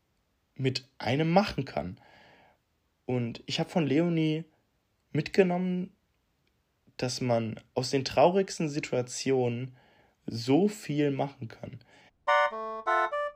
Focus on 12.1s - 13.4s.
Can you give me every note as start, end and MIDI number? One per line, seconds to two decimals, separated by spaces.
12.28 12.46 74
12.28 12.46 78
12.28 12.46 82
12.28 12.46 84
12.51 12.80 57
12.87 13.05 65
12.87 13.05 69
12.87 13.05 76
12.87 13.05 78
13.12 13.27 74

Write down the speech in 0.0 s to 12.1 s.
mit einem machen kann. Und ich habe von Leonie mitgenommen, dass man aus den traurigsten Situationen so viel machen kann.